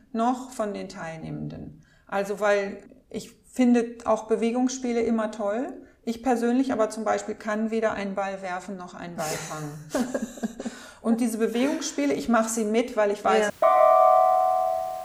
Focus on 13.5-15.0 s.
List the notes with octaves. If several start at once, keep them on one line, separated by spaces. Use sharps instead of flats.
D#5 E5 F#5 C6 D6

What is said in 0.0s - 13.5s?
noch von den Teilnehmenden. Also weil ich finde auch Bewegungsspiele immer toll. Ich persönlich aber zum Beispiel kann weder einen Ball werfen noch einen Ball fangen. und diese Bewegungsspiele, ich mache sie mit, weil ich weiß, ja.